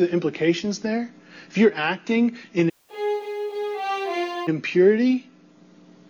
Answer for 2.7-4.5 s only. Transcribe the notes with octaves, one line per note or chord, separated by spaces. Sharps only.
G#4
G#4
G#4
G4
F4